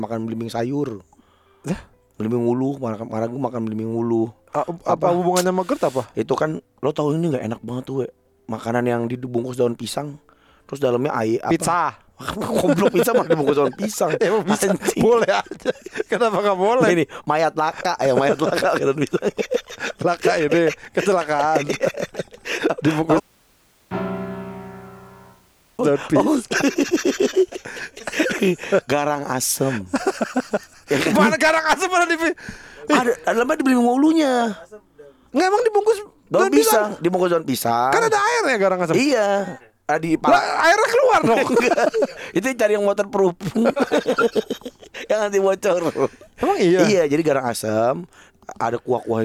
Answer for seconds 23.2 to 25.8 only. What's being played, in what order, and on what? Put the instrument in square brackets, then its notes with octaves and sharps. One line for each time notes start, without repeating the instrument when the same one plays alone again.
[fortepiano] B1 F#2 G3 E4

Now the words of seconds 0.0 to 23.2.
makan belimbing sayur. Lah? Belimbing ulu, marah gue makan belimbing ulu. A- Apa hubungannya sama GERD apa? Itu kan lo tahu ini nggak enak banget tuh, we. Makanan yang dibungkus daun pisang terus dalamnya air apa? Pizza Goblok pizza mah dibungkus daun pisang. Emang bisa Anjing. Boleh aja Kenapa gak boleh Ini mayat laka ya mayat laka kan bisa. Laka ini Kecelakaan Dibungkus